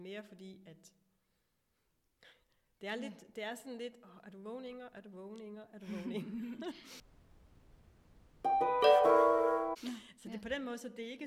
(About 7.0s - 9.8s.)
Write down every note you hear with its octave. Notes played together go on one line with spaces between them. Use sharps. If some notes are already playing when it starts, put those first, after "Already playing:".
G5
B4 D#5
A4 D5 F#5
E4 A#4 C#6